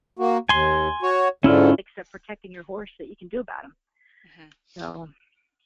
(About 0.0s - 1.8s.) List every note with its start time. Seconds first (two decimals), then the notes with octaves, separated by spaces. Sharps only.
0.19 A#3 F#4
0.49 D#2 G#5 C6
1.02 F#4 C#5
1.44 G#2 D3 C#4 E4 F4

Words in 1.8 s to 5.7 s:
except protecting your horse that you can do about them. Mm-hmm. So.